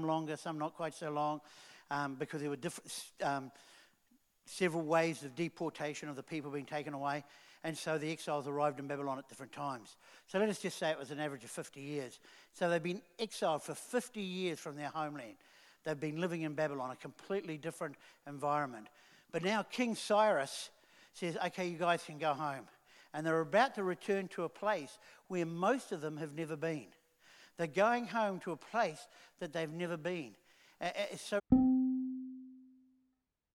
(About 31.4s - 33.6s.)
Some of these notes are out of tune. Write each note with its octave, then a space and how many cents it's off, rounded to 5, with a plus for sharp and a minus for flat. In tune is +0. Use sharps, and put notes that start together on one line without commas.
C4 -20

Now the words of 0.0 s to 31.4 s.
longer, some not quite so long, um, because there were different, um, several waves of deportation of the people being taken away. And so the exiles arrived in Babylon at different times. So let us just say it was an average of 50 years. So they've been exiled for 50 years from their homeland. They've been living in Babylon, a completely different environment. But now King Cyrus says, okay, you guys can go home and they're about to return to a place where most of them have never been. They're going home to a place that they've never been. So,